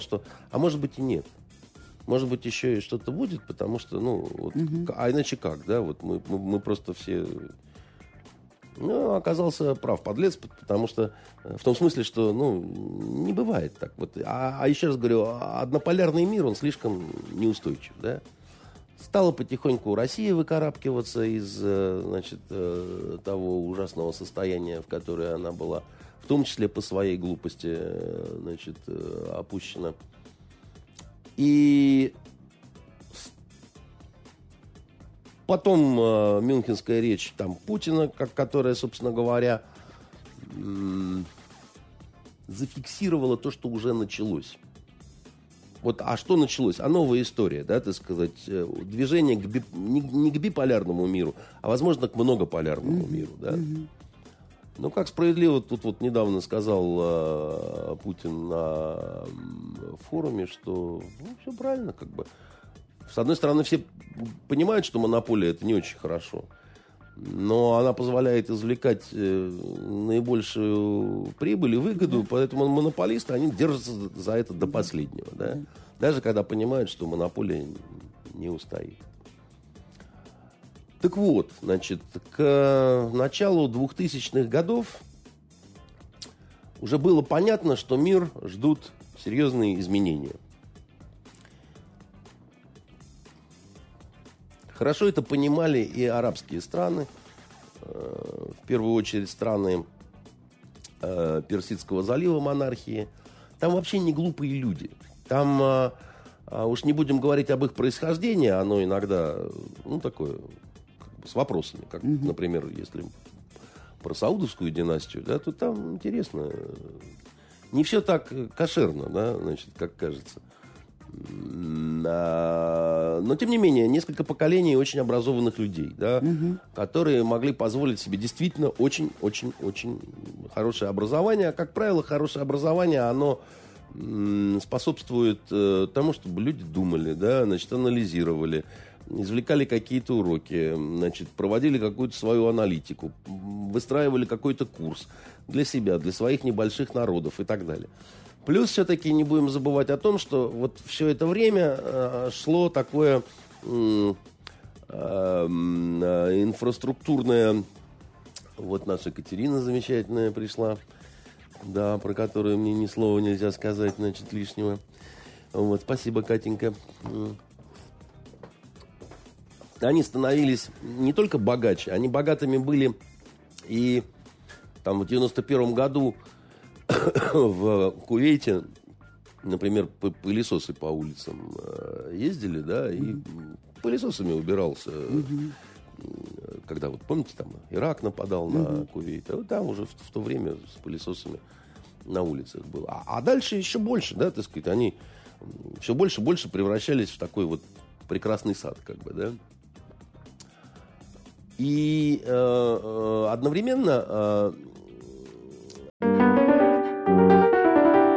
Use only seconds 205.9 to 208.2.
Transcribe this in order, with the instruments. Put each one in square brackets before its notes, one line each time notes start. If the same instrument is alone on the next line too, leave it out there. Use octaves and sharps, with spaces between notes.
[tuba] G2 [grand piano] A#3
[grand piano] B3
C#4
D4
G4
[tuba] F#2 [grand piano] G4
[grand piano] A#4
G4
A#4
F#4
E4
D4
E4
G4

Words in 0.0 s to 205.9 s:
что, а может быть и нет. Может быть, еще и что-то будет, потому что, ну, вот, угу. а иначе как, да, вот мы, мы, мы просто все... Ну, оказался прав, подлец, потому что э, в том смысле, что, ну, не бывает так. Вот. А, а еще раз говорю, однополярный мир, он слишком неустойчив, да. Стала потихоньку Россия выкарабкиваться из э, значит, э, того ужасного состояния, в которое она была, в том числе по своей глупости э, значит, опущена. И потом Мюнхенская речь там Путина, которая, собственно говоря, зафиксировала то, что уже началось. Вот, а что началось? А новая история, да, так сказать, э, движение к би, не, не к биполярному миру, а, возможно, к многополярному mm-hmm. миру, да. Mm-hmm. Ну, как справедливо тут вот недавно сказал э, Путин на форуме, что ну, все правильно, как бы. С одной стороны, все понимают, что монополия это не очень хорошо но она позволяет извлекать э, наибольшую прибыль и выгоду, поэтому монополисты, они держатся за это до последнего, да? Даже когда понимают, что монополия не устоит. Так вот, значит, к началу 2000-х годов уже было понятно, что мир ждут серьезные изменения– Хорошо это понимали и арабские страны, э, в первую очередь страны э, Персидского залива монархии. Там вообще не глупые люди. Там, э, а уж не будем говорить об их происхождении, оно иногда, ну, такое, как бы с вопросами. Как, угу. например, если про саудовскую династию, да, то там интересно. Не все так кошерно, да, значит, как кажется. Но, тем не менее, несколько поколений очень образованных людей, да, угу. которые могли позволить себе действительно очень-очень-очень хорошее образование. А, как правило, хорошее образование, оно способствует э, тому, чтобы люди думали, да, значит, анализировали, извлекали какие-то уроки, значит, проводили какую-то свою аналитику, выстраивали какой-то курс для себя, для своих небольших народов и так далее. Плюс все-таки не будем забывать о том, что вот все это время э, шло такое э, инфраструктурное... Вот наша Катерина замечательная пришла, да, про которую мне ни слова нельзя сказать, значит, лишнего. Вот, спасибо, Катенька. Они становились не только богаче, они богатыми были и там в 91 году в Кувейте, например, пылесосы по улицам э, ездили, да, и пылесосами убирался когда вот, помните, там Ирак нападал на Кувейт, вот там уже в, в то время с пылесосами на улицах было. А, а дальше еще больше, да, так сказать, они все больше и больше превращались в такой вот прекрасный сад, как бы, да. И э, э, одновременно э, э,